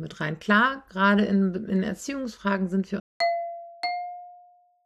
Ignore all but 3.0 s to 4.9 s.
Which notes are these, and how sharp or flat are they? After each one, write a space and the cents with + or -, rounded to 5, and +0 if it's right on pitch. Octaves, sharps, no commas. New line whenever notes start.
F5 -35
F5 +30